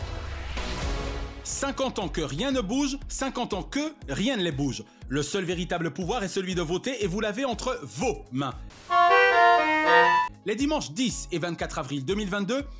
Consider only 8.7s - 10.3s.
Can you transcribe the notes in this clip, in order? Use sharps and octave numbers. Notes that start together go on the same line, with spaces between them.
F4 C#6
G4 B4
F4 A#4
D#4
F3 B4 A#5
A5 B5